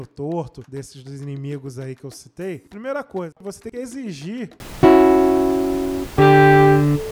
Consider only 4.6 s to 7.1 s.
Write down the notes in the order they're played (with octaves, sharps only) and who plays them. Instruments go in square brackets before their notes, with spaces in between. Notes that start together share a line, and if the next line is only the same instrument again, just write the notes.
[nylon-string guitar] C#4 E4 F#4
[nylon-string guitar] D3 [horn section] G4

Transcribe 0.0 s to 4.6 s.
torto, desses dos inimigos aí que eu citei, primeira coisa, você tem que exigir